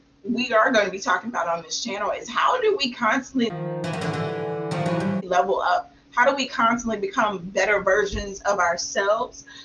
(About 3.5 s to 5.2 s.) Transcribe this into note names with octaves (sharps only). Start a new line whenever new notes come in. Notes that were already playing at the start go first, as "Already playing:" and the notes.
Already playing: D#3 F3
E3
D#3
D3 E3
D3 E3
D#3 F3
E3 F#3
G3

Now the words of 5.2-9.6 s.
level up? How do we constantly become better versions of ourselves?